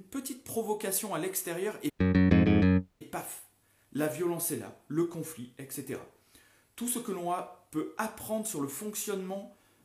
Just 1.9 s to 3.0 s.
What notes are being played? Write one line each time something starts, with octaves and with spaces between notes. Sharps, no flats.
F#2
F#2
F2 G#2
F2 G#2
F#2